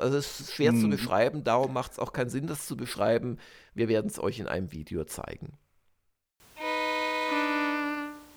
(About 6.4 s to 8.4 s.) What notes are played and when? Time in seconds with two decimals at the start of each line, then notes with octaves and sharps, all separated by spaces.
6.59 D#4 B4
7.29 D4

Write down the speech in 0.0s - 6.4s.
Also es ist schwer hm. zu mhm. beschreiben, darum macht es auch keinen Sinn, das zu beschreiben. Wir werden es euch in einem Video zeigen